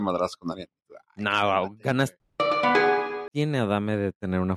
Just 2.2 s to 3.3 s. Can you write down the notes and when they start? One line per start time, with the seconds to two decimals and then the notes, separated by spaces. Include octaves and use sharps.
2.40 D5
2.51 D5
2.63 B3
2.75 G#4